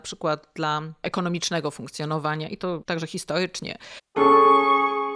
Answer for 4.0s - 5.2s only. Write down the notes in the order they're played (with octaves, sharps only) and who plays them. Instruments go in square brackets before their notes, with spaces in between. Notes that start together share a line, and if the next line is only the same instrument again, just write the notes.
[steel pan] C#4 A4 [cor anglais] G#4 [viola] C#6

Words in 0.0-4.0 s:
przykład dla ekonomicznego funkcjonowania i to także historycznie.